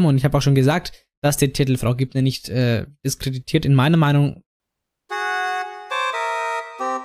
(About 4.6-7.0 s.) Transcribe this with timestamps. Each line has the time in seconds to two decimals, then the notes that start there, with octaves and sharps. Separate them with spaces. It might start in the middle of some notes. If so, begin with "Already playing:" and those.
5.11 F#4 G#4 F#5
5.91 C5 C#5 A5 D6
6.13 A#4 E5 D#6
6.80 C4 G4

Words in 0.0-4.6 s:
Und ich habe auch schon gesagt, dass der Titel Frau Gibner nicht äh, diskreditiert. In meiner Meinung